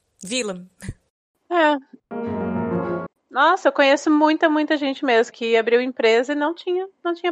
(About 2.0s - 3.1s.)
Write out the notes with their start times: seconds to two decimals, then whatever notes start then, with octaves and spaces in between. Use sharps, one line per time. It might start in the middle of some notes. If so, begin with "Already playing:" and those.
2.11 G#3 A#3
2.26 F#2 G#3
2.41 F#3 A#3
2.55 F#2 F3
2.71 F3 C#4
2.85 F3 G#4